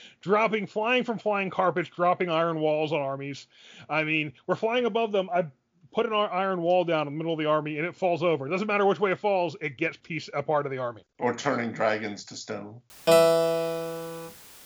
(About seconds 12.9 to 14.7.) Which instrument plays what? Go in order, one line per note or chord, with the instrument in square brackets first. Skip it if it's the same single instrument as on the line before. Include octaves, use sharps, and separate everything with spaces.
[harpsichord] E3 E5